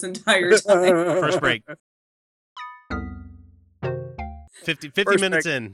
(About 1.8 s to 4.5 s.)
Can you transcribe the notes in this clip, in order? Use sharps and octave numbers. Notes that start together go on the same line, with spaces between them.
B5 D#6 A6 C#7
C2 F2 B3 D#6 F6 B6
F#2 C3 D#3 F#4 C5
D2 F5 G5